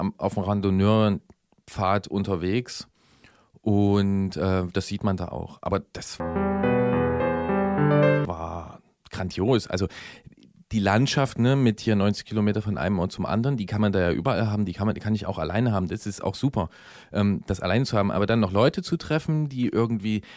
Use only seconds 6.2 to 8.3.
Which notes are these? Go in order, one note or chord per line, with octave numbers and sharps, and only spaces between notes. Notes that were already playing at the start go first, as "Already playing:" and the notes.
Already playing: E2 C5
G3
B2 B4
E2
E2 C5
G3
D3
D5
C5